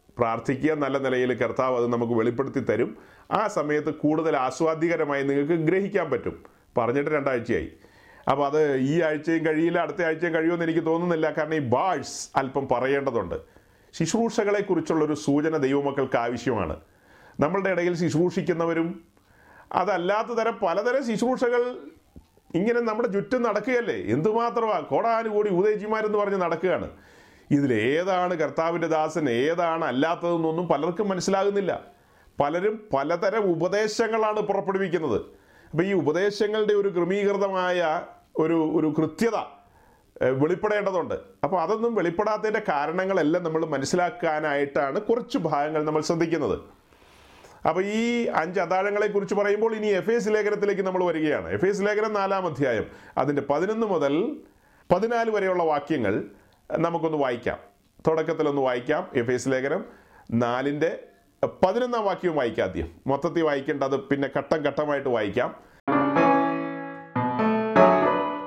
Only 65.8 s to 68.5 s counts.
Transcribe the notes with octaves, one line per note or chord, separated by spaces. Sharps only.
C#3 D4
E3 C#4 G#5
B2
A3
D3 F#3 G#4 C#5 E5 G#5
D4 B4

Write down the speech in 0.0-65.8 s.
പ്രാർത്ഥിക്കുക നല്ല നിലയിൽ കർത്താവ് അത് നമുക്ക് വെളിപ്പെടുത്തി തരും. ആ സമയത്ത് കൂടുതൽ ആസ്വാദ്യകരമായി നിങ്ങൾക്ക് ഗ്രഹിക്കാൻ പറ്റും. പറഞ്ഞിട്ട് രണ്ടാഴ്ചയായി. അപ്പോൾ അത് ഈ ആഴ്ചയും കഴിയില്ല അടുത്ത ആഴ്ചയും കഴിയുമെന്ന് എനിക്ക് തോന്നുന്നില്ല. കാരണം ഈ ബാഴ്സ് അല്പം പറയേണ്ടതുണ്ട്. ശുശ്രൂഷകളെ കുറിച്ചുള്ളൊരു സൂചന ദൈവമക്കൾക്ക് ആവശ്യമാണ്. നമ്മളുടെ ഇടയിൽ ശുശ്രൂഷിക്കുന്നവരും അതല്ലാത്ത തരം പലതരം ശുശ്രൂഷകൾ ഇങ്ങനെ നമ്മുടെ ചുറ്റും നടക്കുകയല്ലേ? എന്തുമാത്രമാണ് കോടാനുകൂടി ഉദയജിമാരെന്ന് പറഞ്ഞ് നടക്കുകയാണ്. ഏതാണ് കർത്താവിന്റെ ദാസൻ ഏതാണ് അല്ലാത്തതെന്നൊന്നും പലർക്കും മനസ്സിലാകുന്നില്ല. പലരും പലതരം ഉപദേശങ്ങളാണ് പുറപ്പെടുവിക്കുന്നത്. അപ്പോൾ ഈ ഉപദേശങ്ങളുടെ ഒരു ക്രമീകൃതമായ ഒരു ഒരു കൃത്യത വെളിപ്പെടേണ്ടതുണ്ട്. അപ്പോൾ അതൊന്നും വെളിപ്പെടാത്തതിന്റെ കാരണങ്ങളെല്ലാം നമ്മൾ മനസ്സിലാക്കാനായിട്ടാണ് കുറച്ച് ഭാഗങ്ങൾ നമ്മൾ ശ്രദ്ധിക്കുന്നത്. അപ്പോൾ ഈ അഞ്ച് അതാഴങ്ങളെ കുറിച്ച് പറയുമ്പോൾ ഇനി എഫ് എസ് ലേഖനത്തിലേക്ക് നമ്മൾ വരികയാണ്. എഫ് എസ് ലേഖനം നാലാം അധ്യായം അതിന്റെ പതിനൊന്ന് മുതൽ പതിനാല് വരെയുള്ള വാക്യങ്ങൾ നമുക്കൊന്ന് വായിക്കാം. തുടക്കത്തിലൊന്ന് വായിക്കാം. എഫ് എസ് ലേഖനം നാലിന്റെ പതിനൊന്നാം വാക്യവും വായിക്കാം ആദ്യം. മൊത്തത്തിൽ വായിക്കേണ്ടത് പിന്നെ ഘട്ടം ഘട്ടമായിട്ട് വായിക്കാം.